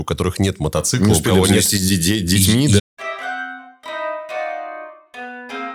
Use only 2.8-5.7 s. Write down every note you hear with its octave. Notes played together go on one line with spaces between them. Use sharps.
E4 G4 D#5 E5
C4 E5 F#5 G6
D#4 E4 D#5
D#4 F4 F#4 D5
B3
A#3 C4 G#4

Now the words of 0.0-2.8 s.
которых нет мотоцикла, Не у кого нет детьми, и- да?